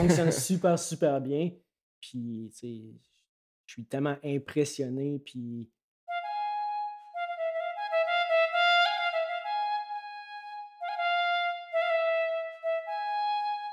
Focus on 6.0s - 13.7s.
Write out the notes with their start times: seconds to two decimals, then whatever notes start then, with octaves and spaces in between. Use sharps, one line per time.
6.08 F5
6.23 G#5
7.14 F5
7.28 F5
7.37 E5
7.53 E5
7.60 F5
7.76 G#5
7.91 E5
8.06 F5
8.29 E5
8.53 F5
8.86 G#5
8.98 F5
9.13 E5
9.28 F5
9.44 G#5
9.90 G#5
10.81 F5
10.89 G#5
10.98 F5
11.73 E5
11.82 F5
11.90 E5
12.63 E5
12.86 G#5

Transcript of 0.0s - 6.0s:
fonctionne super, super bien. Puis, tu sais, je suis tellement impressionné, puis